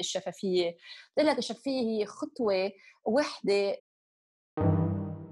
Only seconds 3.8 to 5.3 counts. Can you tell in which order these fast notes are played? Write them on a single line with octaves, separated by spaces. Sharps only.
D#3 G2 E3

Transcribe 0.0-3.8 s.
الشفافية. بتقول لك الشفافية هي خطوة وحده